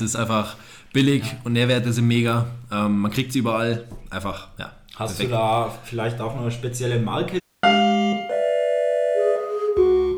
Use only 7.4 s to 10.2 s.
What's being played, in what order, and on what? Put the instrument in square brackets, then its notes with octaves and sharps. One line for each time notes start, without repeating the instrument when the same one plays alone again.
[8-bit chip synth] G#3 G4 [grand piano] F5
[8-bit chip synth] B4 D5 E5
[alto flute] G#4
[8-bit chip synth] C#2 [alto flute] F#4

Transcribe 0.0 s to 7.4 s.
ist einfach billig ja. und Nährwerte sind mega. Ähm, man kriegt sie überall. Einfach, ja. Hast perfekt. du da vielleicht auch noch eine spezielle Marke,